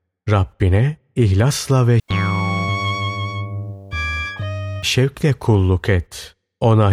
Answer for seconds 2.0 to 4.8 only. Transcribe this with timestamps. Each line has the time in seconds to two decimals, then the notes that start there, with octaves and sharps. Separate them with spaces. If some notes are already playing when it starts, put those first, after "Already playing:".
2.10 G2 F3 C#6
2.68 G#2
3.93 D#2 D6 G#6
4.39 G2 D#5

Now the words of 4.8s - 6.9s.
şevkle kulluk et. Ona